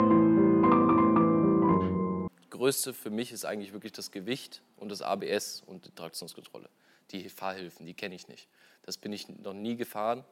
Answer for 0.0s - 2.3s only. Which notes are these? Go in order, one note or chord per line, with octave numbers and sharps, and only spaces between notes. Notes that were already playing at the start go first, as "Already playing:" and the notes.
Already playing: A2 B3 C5 C6
E3 C6
G3
B3 C6
D6
C6
A2 D6
C6
E3 D6
G3
B5
F#2 C6
F#2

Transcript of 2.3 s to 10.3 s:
Größte für mich ist eigentlich wirklich das Gewicht und das ABS und die Traktionskontrolle. Die Fahrhilfen, die kenne ich nicht. Das bin ich noch nie gefahren.